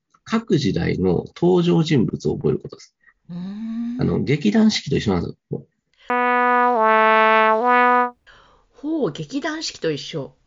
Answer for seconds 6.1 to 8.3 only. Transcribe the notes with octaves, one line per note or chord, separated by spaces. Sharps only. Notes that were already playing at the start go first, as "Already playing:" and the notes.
Already playing: B3
A3
B3